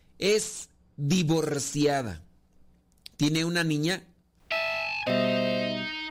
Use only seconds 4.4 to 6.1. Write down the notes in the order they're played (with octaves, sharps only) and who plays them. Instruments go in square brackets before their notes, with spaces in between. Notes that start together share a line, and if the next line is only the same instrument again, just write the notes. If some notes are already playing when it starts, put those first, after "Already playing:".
[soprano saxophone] E5 [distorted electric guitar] G#5 A5
[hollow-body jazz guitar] B2 G3 [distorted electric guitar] D#4 [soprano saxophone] C5 [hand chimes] D#5 E5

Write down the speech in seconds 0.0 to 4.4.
es divorciada. Tiene una niña